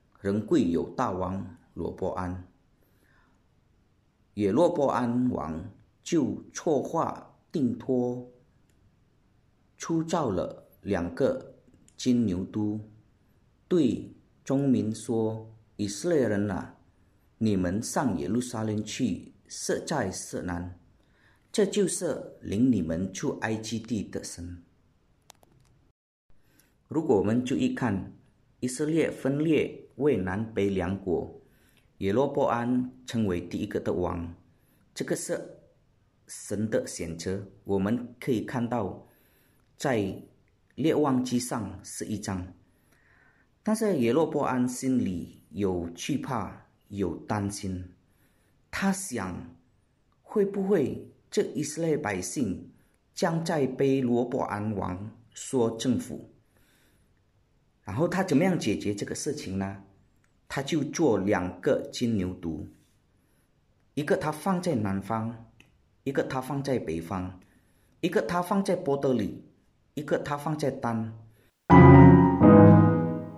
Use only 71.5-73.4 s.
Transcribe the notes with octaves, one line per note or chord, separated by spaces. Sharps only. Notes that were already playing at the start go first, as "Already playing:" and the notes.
F2 C#3 F#3 B5
A#5
G#2 E3 G#3 B3 D#4